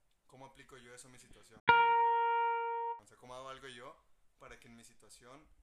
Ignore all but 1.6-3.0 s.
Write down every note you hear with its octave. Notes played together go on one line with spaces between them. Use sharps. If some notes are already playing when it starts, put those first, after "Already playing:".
A#4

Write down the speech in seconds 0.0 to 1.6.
¿cómo aplico yo eso a mi situación?